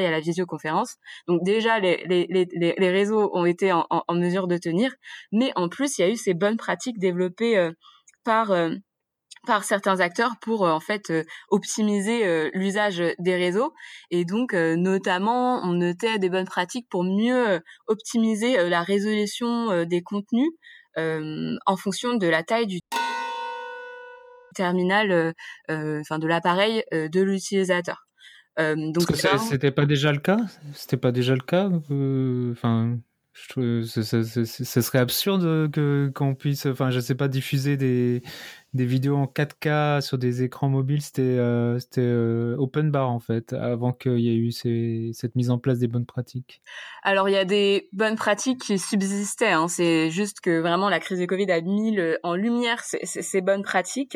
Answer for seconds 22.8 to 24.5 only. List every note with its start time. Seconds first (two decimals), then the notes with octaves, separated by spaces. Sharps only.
22.92 B4 C5 A#5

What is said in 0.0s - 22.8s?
à la visioconférence. Donc déjà, les, les, les, les réseaux ont été en, en, en, mesure de tenir, mais en plus, il y a eu ces bonnes pratiques développées par par certains acteurs pour euh, en fait euh, optimiser euh, l'usage des réseaux et donc notamment on notait des bonnes pratiques pour mieux optimiser la résolution des contenus en fonction de la taille du